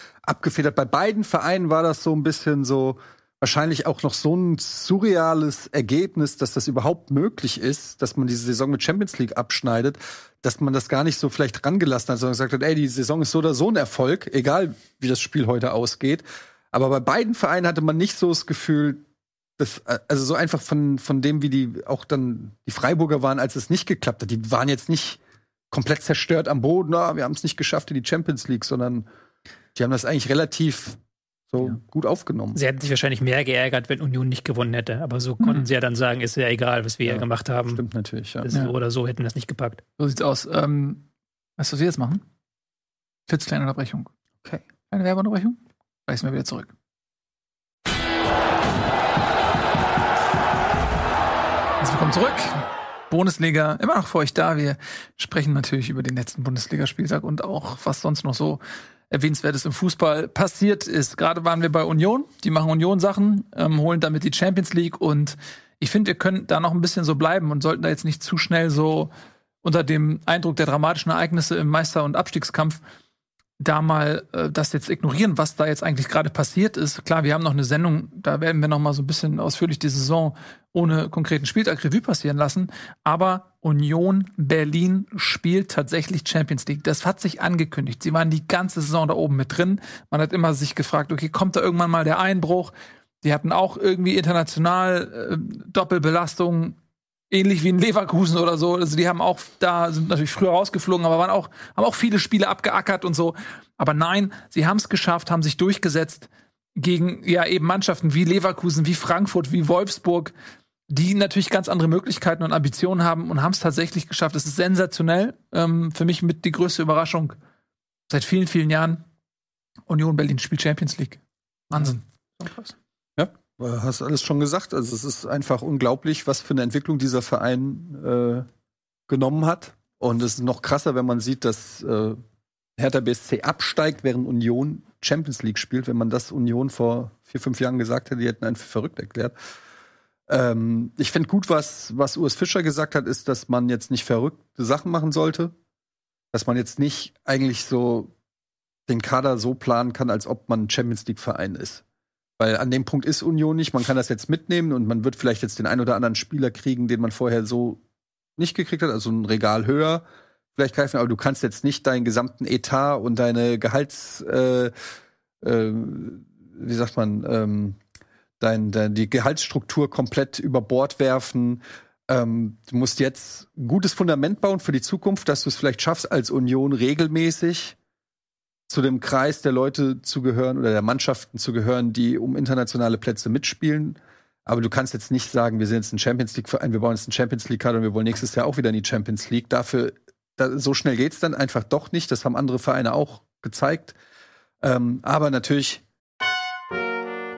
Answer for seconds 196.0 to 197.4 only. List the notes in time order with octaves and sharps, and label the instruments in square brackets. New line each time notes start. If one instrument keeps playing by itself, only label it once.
[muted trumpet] F#5 [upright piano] C6 A6 G7
[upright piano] F#3 A#3 [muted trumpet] A#4
[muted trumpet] D4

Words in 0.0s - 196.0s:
abgefedert. Bei beiden Vereinen war das so ein bisschen so wahrscheinlich auch noch so ein surreales Ergebnis, dass das überhaupt möglich ist, dass man diese Saison mit Champions League abschneidet, dass man das gar nicht so vielleicht rangelassen hat, sondern gesagt hat, ey, die Saison ist so oder so ein Erfolg, egal wie das Spiel heute ausgeht. Aber bei beiden Vereinen hatte man nicht so das Gefühl, dass, äh, also so einfach von, von dem, wie die auch dann die Freiburger waren, als es nicht geklappt hat. Die waren jetzt nicht komplett zerstört am Boden, na, wir haben es nicht geschafft in die Champions League, sondern die haben das eigentlich relativ so gut aufgenommen. Sie hätten sich wahrscheinlich mehr geärgert, wenn Union nicht gewonnen hätte. Aber so konnten sie ja dann sagen, ist ja egal, was wir Ja, hier gemacht haben. Stimmt natürlich, ja. Das Ja. So oder so hätten wir das nicht gepackt. So sieht's aus. Ähm, weißt du, was wir jetzt machen? Kurz kleine Unterbrechung. Okay. Eine Werbeunterbrechung? Gleich sind wieder zurück. Herzlich willkommen zurück. Bundesliga, immer noch für euch da. Wir sprechen natürlich über den letzten Bundesligaspieltag und auch, was sonst noch so erwähnenswertes im Fußball passiert ist. Gerade waren wir bei Union, die machen Union-Sachen, ähm, holen damit die Champions League und ich finde, wir können da noch ein bisschen so bleiben und sollten da jetzt nicht zu schnell so unter dem Eindruck der dramatischen Ereignisse im Meister- und Abstiegskampf da mal äh, das jetzt ignorieren, was da jetzt eigentlich gerade passiert ist. Klar, wir haben noch eine Sendung, da werden wir noch mal so ein bisschen ausführlich die Saison ohne konkreten Spieltag Revue passieren lassen. Aber Union Berlin spielt tatsächlich Champions League. Das hat sich angekündigt. Sie waren die ganze Saison da oben mit drin. Man hat immer sich gefragt, okay, kommt da irgendwann mal der Einbruch? Die hatten auch irgendwie international äh, Doppelbelastung, ähnlich wie in Leverkusen oder so. Also die haben auch da sind natürlich früher rausgeflogen, aber waren auch haben auch viele Spiele abgeackert und so. Aber nein, sie haben es geschafft, haben sich durchgesetzt gegen ja eben Mannschaften wie Leverkusen, wie Frankfurt, wie Wolfsburg, die natürlich ganz andere Möglichkeiten und Ambitionen haben und haben es tatsächlich geschafft. Es ist sensationell. Ähm, für mich mit die größte Überraschung seit vielen, vielen Jahren. Union Berlin spielt Champions League. Wahnsinn. Ja, hast alles schon gesagt. Also es ist einfach unglaublich, was für eine Entwicklung dieser Verein äh, genommen hat. Und es ist noch krasser, wenn man sieht, dass äh, Hertha BSC absteigt, während Union Champions League spielt. Wenn man das Union vor vier, fünf Jahren gesagt hätte, die hätten einen für verrückt erklärt. Ähm, ich finde gut, was, was Urs Fischer gesagt hat, ist, dass man jetzt nicht verrückte Sachen machen sollte. Dass man jetzt nicht eigentlich so den Kader so planen kann, als ob man ein Champions League-Verein ist. Weil an dem Punkt ist Union nicht. Man kann das jetzt mitnehmen und man wird vielleicht jetzt den ein oder anderen Spieler kriegen, den man vorher so nicht gekriegt hat, also ein Regal höher vielleicht greifen, aber du kannst jetzt nicht deinen gesamten Etat und deine Gehalts, äh, äh, wie sagt man, ähm, dein, dein, die Gehaltsstruktur komplett über Bord werfen. Ähm, du musst jetzt ein gutes Fundament bauen für die Zukunft, dass du es vielleicht schaffst, als Union regelmäßig zu dem Kreis der Leute zu gehören oder der Mannschaften zu gehören, die um internationale Plätze mitspielen. Aber du kannst jetzt nicht sagen, wir sind jetzt ein Champions League Verein, wir bauen jetzt einen Champions League Kader und wir wollen nächstes Jahr auch wieder in die Champions League. Dafür da, so schnell geht's dann einfach doch nicht. Das haben andere Vereine auch gezeigt. Ähm, aber natürlich